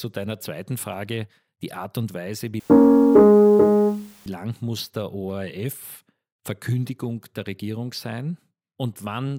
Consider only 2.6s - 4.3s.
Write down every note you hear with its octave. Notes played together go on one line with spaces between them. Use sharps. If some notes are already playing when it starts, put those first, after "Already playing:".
A#3 C#4
G#3
G#3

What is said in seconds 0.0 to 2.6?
zu deiner zweiten Frage, die Art und Weise, wie